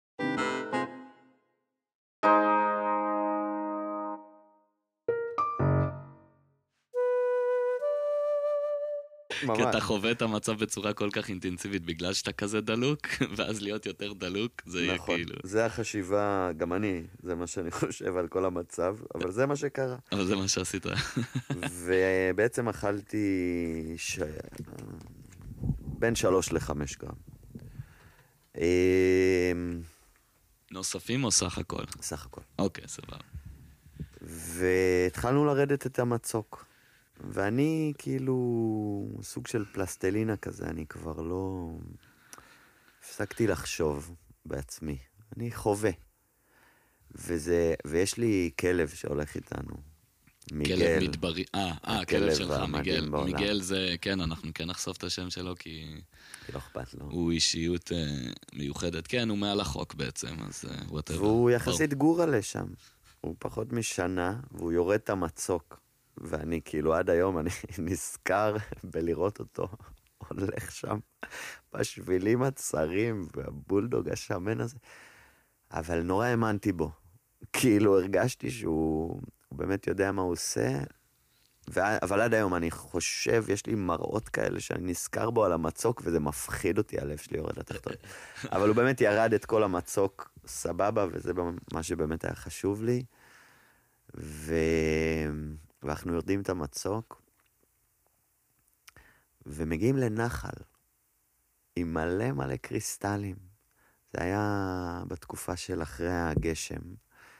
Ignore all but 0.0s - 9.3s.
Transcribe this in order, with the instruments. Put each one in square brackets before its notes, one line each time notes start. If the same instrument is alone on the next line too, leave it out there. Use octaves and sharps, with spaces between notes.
[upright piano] C3 D#3 D4 [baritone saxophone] G4 [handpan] B4
[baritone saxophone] C3 [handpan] A3 D#4 B4 [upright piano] E6
[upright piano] C3 G#5 [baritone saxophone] G#3 [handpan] F4 C5
[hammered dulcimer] G#3 D#4 C5
[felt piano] A#4
D6
F#1
[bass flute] B4
D5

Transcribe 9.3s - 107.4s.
ממש. כי אתה חווה את המצב בצורה כל כך אינטנסיבית בגלל שאתה כזה דלוק, ואז להיות יותר דלוק, זה יהיה נכון, כאילו... זה החשיבה, גם אני, זה מה שאני חושב על כל המצב, אבל זה מה שקרה. אבל זה מה שעשית. ובעצם אכלתי ש... בין שלוש לחמש גרם. נוספים או סך הכל? סך הכל. אוקיי, סבבה. והתחלנו לרדת את המצוק. ואני כאילו סוג של פלסטלינה כזה, אני כבר לא... הפסקתי לחשוב בעצמי, אני חווה. וזה, ויש לי כלב שהולך איתנו, מיגל. כלב מדברי, אה, אה, הכלב שלך, מיגל. בעולם. מיגל זה, כן, אנחנו כן נחשוף את השם שלו, כי כי לא אכפת לו. הוא אישיות אה, מיוחדת. כן, הוא מעל החוק בעצם, אז וואטאבר. והוא יחסית גורלה שם. הוא פחות משנה, והוא יורד את המצוק. ואני כאילו עד היום, אני נזכר בלראות אותו הולך שם בשבילים הצרים, והבולדוג השמן הזה. אבל נורא האמנתי בו. כאילו הרגשתי שהוא הוא באמת יודע מה הוא עושה, ו... אבל עד היום אני חושב, יש לי מראות כאלה שאני נזכר בו על המצוק, וזה מפחיד אותי, הלב שלי יורד לתחתון. אבל הוא באמת ירד את כל המצוק סבבה, וזה מה שבאמת היה חשוב לי. ו... ואנחנו יורדים את המצוק, ומגיעים לנחל, עם מלא מלא קריסטלים. זה היה בתקופה של אחרי הגשם.